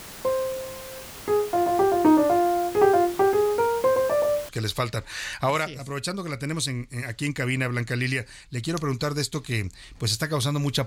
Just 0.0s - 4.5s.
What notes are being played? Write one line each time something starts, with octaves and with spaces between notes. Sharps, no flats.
C5
G#4
F4
F4
G4
F4
D#4
D4
F4
G#4
G4
F4
G4
G#4
A#4
C5
C5
D5
D5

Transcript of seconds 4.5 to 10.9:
que les faltan. Ahora, aprovechando que la tenemos en, aquí en cabina, Blanca Lilia, le quiero preguntar de esto que pues está causando mucha